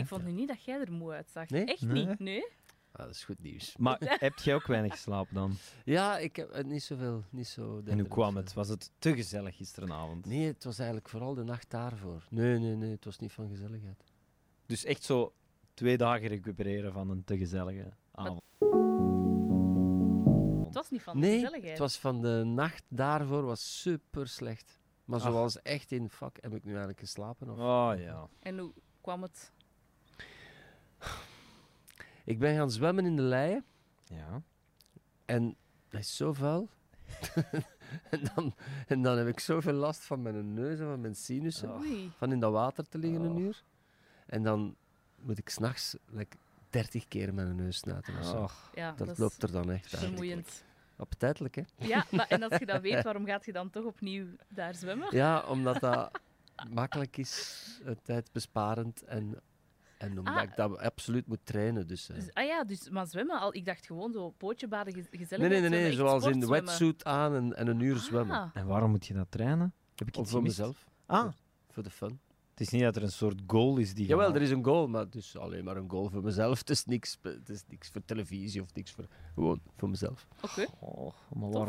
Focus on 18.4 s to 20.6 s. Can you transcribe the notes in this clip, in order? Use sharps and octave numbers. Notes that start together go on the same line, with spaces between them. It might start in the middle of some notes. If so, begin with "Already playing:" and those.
G#4
A3 F#4
F#2
A3
F#2
F#2
A3
G#1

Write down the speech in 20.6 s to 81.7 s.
het was niet van de Nee, gezelligheid. het was van de nacht daarvoor was super slecht. Maar Ach. zoals echt in, fuck, heb ik nu eigenlijk geslapen? Of? Oh ja. En hoe kwam het? Ik ben gaan zwemmen in de leien Ja. En dat is zo vuil. en, dan, en dan heb ik zoveel last van mijn neus en van mijn sinussen. Oei. Van in dat water te liggen een Oh. uur. En dan moet ik s'nachts like, 30 keer mijn neus snuiten. of zo. Och. Ja, dat, dat, loopt er dan echt uit. vermoeiend. Appetijtelijk, hè? Ja, maar, en als je dat weet, waarom gaat je dan toch opnieuw daar zwemmen? Ja, omdat dat makkelijk is, tijdbesparend en, en omdat Ah. ik dat absoluut moet trainen. Dus, eh. Dus, ah ja, dus, maar zwemmen al. Ik dacht gewoon zo pootje baden, ge- gezellig. nee, nee, nee, zoals in sportzwemmen. wetsuit aan en, en een uur zwemmen. Ah, En waarom moet je dat trainen? Heb ik Of iets voor mezelf, Ah, voor de fun. Het is niet dat er een soort goal is die Jawel, er is een goal, maar dus alleen maar een goal voor mezelf. Het is niks, het is niks voor televisie of niks voor... Gewoon voor mezelf. oké. Oh, maar Tof.